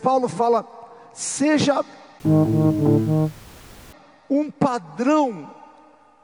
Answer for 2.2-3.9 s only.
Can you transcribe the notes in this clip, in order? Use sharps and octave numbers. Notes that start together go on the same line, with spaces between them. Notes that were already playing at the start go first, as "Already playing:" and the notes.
G#2 D#3
A2
D#3
G#2
D3
A2
D#3